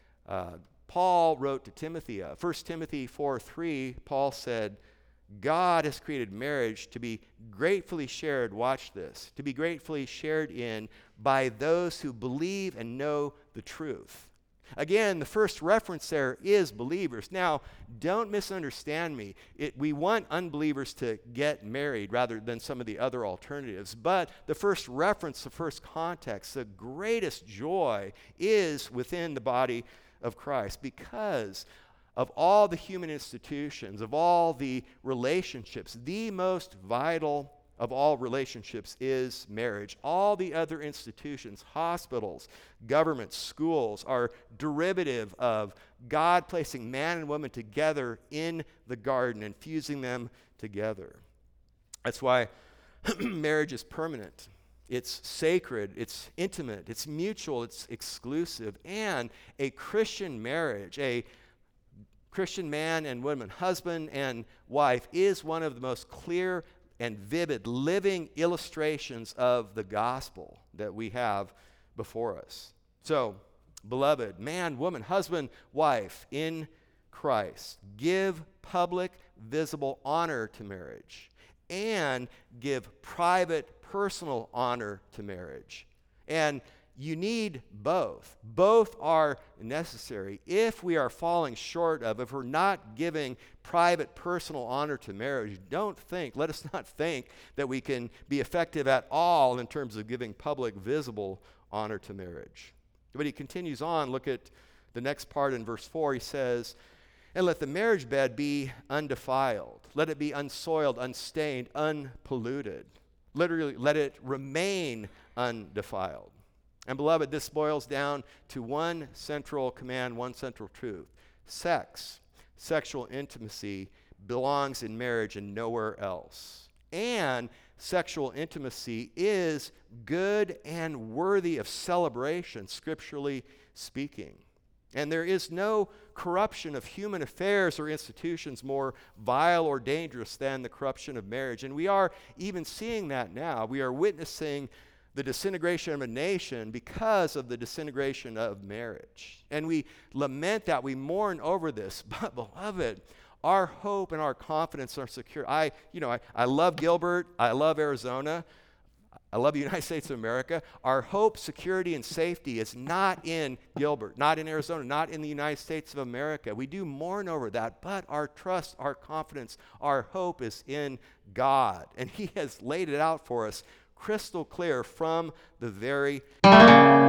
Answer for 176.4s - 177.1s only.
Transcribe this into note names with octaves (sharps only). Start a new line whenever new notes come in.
G3
A3
A#3
C#3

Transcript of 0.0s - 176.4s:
uh, Paul wrote to Timothy of. 1 Timothy 4 3, Paul said, God has created marriage to be gratefully shared, watch this, to be gratefully shared in by those who believe and know the truth. Again, the first reference there is believers. Now, don't misunderstand me. It, we want unbelievers to get married rather than some of the other alternatives. But the first reference, the first context, the greatest joy is within the body of Christ because of all the human institutions, of all the relationships, the most vital of all relationships is marriage. All the other institutions, hospitals, governments, schools, are derivative of God placing man and woman together in the garden and fusing them together. That's why marriage is permanent. It's sacred, it's intimate, it's mutual, it's exclusive. And a Christian marriage, a Christian man and woman, husband and wife, is one of the most clear and vivid living illustrations of the gospel that we have before us. So, beloved, man, woman, husband, wife in Christ, give public, visible honor to marriage and give private, personal honor to marriage. And you need both. Both are necessary. If we are falling short of, if we're not giving private, personal honor to marriage, don't think, let us not think that we can be effective at all in terms of giving public, visible honor to marriage. But he continues on. Look at the next part in verse 4. He says, And let the marriage bed be undefiled, let it be unsoiled, unstained, unpolluted. Literally, let it remain undefiled. And beloved, this boils down to one central command, one central truth. Sex, sexual intimacy belongs in marriage and nowhere else. And sexual intimacy is good and worthy of celebration, scripturally speaking. And there is no corruption of human affairs or institutions more vile or dangerous than the corruption of marriage. And we are even seeing that now. We are witnessing the disintegration of a nation because of the disintegration of marriage. And we lament that, we mourn over this. But, beloved, our hope and our confidence are secure. I, you know, I, I love Gilbert, I love Arizona. I love the United States of America. Our hope, security, and safety is not in Gilbert, not in Arizona, not in the United States of America. We do mourn over that, but our trust, our confidence, our hope is in God. And He has laid it out for us crystal clear from the very